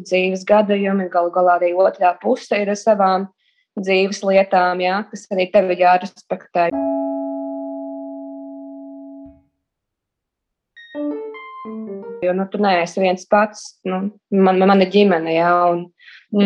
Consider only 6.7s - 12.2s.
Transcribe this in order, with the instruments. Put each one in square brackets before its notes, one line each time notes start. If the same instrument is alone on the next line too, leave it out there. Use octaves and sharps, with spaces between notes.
[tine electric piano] C#4 E5 G#5
[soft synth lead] A#6
D4
A4
C6
A3
G3
A#4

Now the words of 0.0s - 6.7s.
dzīves gadījumi. Galu galā arī otrā puse ir ar savām dzīves lietām, jā, kas arī tev ir jārespektē.